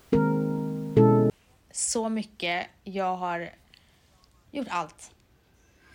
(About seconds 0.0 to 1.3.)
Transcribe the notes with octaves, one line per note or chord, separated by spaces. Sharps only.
D#3 G#3 C4 A#4
B2 G#3 C#4 E4 A4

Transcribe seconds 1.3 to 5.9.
så mycket. Jag har gjort allt.